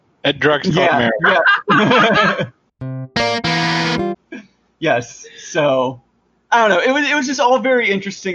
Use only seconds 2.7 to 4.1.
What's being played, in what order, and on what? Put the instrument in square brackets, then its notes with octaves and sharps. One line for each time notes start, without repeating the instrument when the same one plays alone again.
[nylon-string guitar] C3
[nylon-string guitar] A2 D5 [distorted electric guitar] A#3
[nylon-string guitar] E3 [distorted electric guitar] A#3 B3
[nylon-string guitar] G3 F4